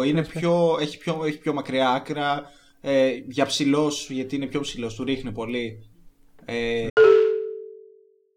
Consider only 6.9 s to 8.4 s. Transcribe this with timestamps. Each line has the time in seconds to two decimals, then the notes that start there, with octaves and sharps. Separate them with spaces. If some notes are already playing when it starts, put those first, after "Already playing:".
6.97 A4
7.04 G4